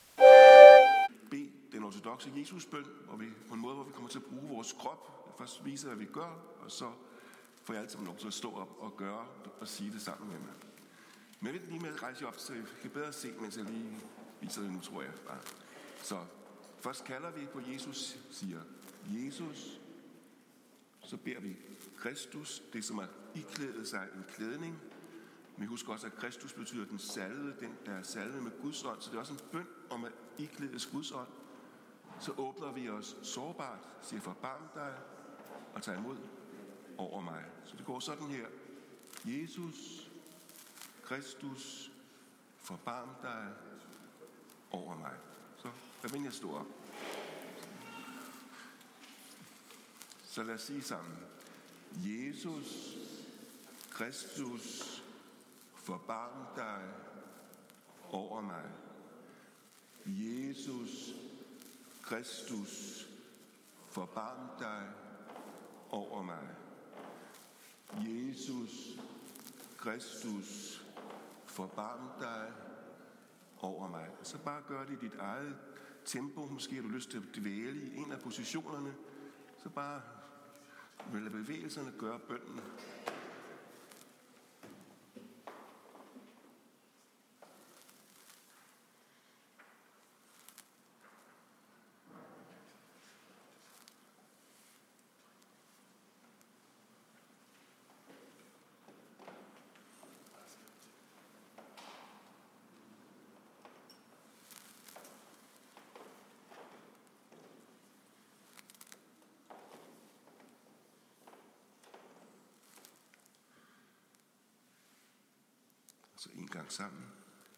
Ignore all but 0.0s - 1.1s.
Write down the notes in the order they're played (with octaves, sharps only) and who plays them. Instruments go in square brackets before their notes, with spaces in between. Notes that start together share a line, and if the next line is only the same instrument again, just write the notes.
[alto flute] C5 [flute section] D5 [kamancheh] G5